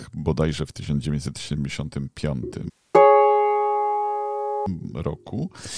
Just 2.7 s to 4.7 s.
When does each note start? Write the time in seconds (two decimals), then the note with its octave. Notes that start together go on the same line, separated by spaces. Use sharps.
2.95 G#4 C#5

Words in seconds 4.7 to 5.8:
roku.